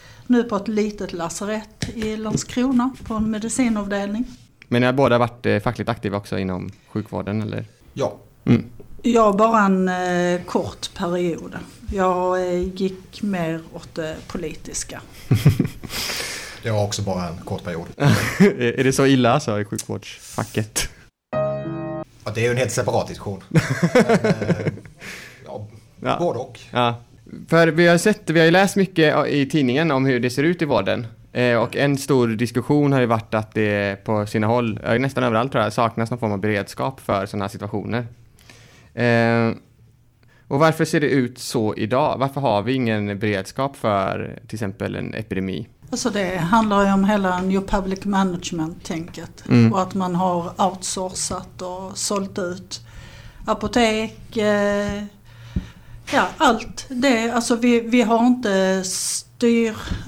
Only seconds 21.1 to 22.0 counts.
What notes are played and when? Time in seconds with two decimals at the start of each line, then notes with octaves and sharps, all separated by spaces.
21.33 C#2 D#5
21.64 E3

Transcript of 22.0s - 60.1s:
Ja, det är ju en helt separat diskussion. Men, eh, ja, Ja. både och. Ja, för vi har sett, vi har ju läst mycket i tidningen om hur det ser ut i vården. Eh, och en stor diskussion har ju varit att det på sina håll, nästan överallt tror jag, saknas någon form av beredskap för sådana här situationer. Eh, och varför ser det ut så idag? Varför har vi ingen beredskap för till exempel en epidemi? Alltså det handlar ju om hela New Public Management-tänket. Mm. Och att man har outsourcat och sålt ut apotek, eh, ja allt det. Alltså vi, vi har inte styr,